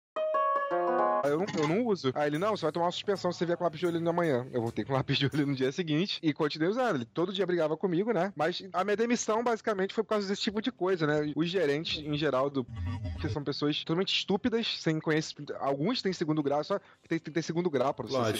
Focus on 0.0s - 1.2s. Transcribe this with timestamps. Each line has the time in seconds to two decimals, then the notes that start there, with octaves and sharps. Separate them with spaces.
0.16 D#5
0.34 C#5
0.56 C#5
0.71 F3
0.87 B3
0.98 G#3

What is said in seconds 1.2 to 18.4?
Aí eu não, eu não uso. Aí ele, não, você vai tomar uma suspensão se você vier com lápis de olho na manhã. Eu voltei com lápis de olho no dia seguinte e continuei usando. Ele todo dia brigava comigo, né? Mas a minha demissão, basicamente, foi por causa desse tipo de coisa, né? Os gerentes, em geral, do que são pessoas totalmente estúpidas, sem conhecimento. Alguns têm segundo grau, só que tem, tem que ter segundo grau pra você Lógico,